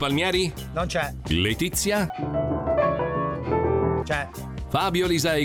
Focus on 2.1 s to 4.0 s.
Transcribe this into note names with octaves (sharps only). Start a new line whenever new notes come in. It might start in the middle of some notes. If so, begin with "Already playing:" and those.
Already playing: F#5
D2 D3
E1 E5
D2 D3
C#2 E5
D5
C#3 E3 C#5
C#2 B4
C#3 E3
E1
E2 C#3 E3 A4
E1 G4
C#3 E3